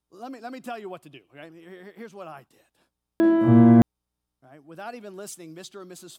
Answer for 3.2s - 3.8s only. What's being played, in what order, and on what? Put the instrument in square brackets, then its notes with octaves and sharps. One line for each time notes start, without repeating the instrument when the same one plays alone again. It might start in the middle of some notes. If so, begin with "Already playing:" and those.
Already playing: [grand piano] E4
[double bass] A#2